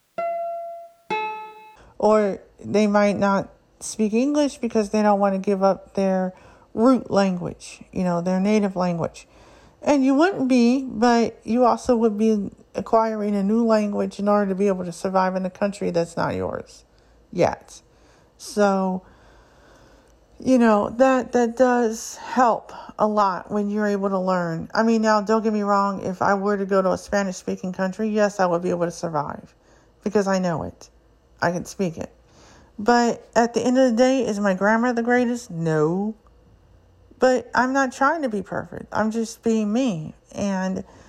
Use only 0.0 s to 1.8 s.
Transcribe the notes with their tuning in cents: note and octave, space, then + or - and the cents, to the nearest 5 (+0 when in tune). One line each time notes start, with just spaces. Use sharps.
F5 -45
A4 -30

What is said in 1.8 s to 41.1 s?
Or they might not speak English because they don't want to give up their root language, you know, their native language. And you wouldn't be, but you also would be acquiring a new language in order to be able to survive in a country that's not yours yet. So, you know, that that does help a lot when you're able to learn. I mean, now don't get me wrong, if I were to go to a Spanish speaking country, yes, I would be able to survive because I know it. I can speak it. But at the end of the day, is my grammar the greatest? No. But I'm not trying to be perfect. I'm just being me. And